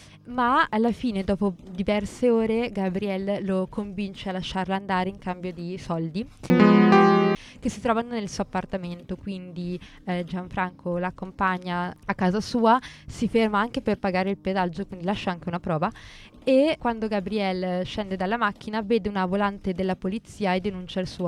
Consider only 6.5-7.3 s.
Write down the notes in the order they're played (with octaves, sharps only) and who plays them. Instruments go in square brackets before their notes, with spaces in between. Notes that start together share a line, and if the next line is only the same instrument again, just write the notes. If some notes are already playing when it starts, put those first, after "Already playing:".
Already playing: [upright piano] F3 F#3 [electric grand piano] B3
[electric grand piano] G#3
G4